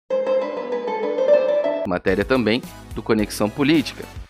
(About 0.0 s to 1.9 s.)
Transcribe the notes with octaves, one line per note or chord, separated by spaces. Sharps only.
G#3 C5
G#3 C5
D4 B4
B3 B4
G#3 B4
G#3 A4
D4 B4
B3 C5
D5
E3 C5
E3 D5
D4 E5